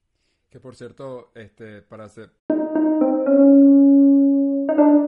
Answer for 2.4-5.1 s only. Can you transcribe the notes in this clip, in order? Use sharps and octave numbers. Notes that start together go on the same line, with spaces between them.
D#4
D#4
C4
C#4
D#4
D4